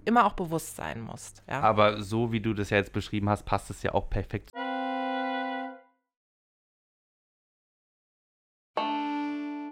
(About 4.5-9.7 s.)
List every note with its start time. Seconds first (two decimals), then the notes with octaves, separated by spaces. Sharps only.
4.56 C4 B4 F5
8.77 A3 D4